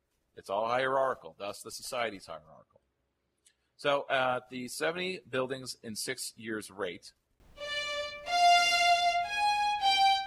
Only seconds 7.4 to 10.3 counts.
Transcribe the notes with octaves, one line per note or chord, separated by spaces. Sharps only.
D5
F5
G#5
G5